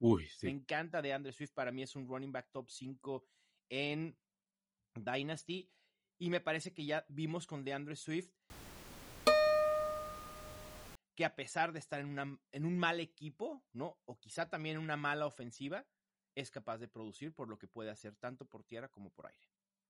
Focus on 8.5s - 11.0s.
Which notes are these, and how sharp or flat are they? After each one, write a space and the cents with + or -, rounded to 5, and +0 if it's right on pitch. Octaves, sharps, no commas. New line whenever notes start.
D#5 -30